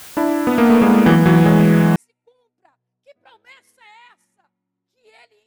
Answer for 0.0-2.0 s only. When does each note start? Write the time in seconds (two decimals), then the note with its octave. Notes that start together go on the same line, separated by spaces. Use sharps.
0.17 D4 E4
0.47 B3
0.58 A#3
0.70 A3
0.81 G#3 A#3
1.06 E3 F#3
1.25 E3 F#3
1.45 F#3 G#3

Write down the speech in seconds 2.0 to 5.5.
se cumpra. Que promessa é essa? Que ele